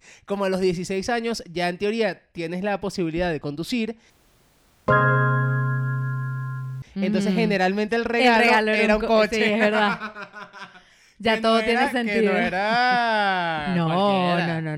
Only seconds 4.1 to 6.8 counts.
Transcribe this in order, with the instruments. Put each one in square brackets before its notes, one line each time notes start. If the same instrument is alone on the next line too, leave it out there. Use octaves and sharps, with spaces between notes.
[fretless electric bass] C3 A#3 [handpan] G#4 C5 D#5 [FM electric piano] C6 F6 G#6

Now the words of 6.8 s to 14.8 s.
Entonces, generalmente el regalo, era un co- coche. Sí, es verdad. Ya Que todo no tiene era- sentido. Que no era. No, no, no, no,